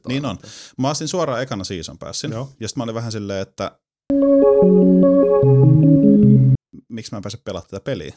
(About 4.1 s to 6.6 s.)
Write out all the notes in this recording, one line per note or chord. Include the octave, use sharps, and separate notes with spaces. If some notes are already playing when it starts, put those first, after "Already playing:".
Already playing: C#4
C#5
G#4
F#3
C#4
C#5
G#4
C3
D#3
C#4
G#3
C3